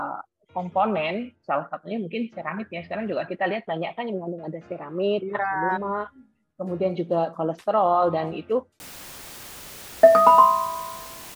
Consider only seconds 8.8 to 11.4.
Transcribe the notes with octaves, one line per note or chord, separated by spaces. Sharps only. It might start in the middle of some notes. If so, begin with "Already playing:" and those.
E5
D#6
B5
C6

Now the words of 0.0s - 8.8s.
komponen salah satunya mungkin seramid ya sekarang juga kita lihat banyak kan yang mengandung ada seramid, ya. kemudian juga kolesterol dan itu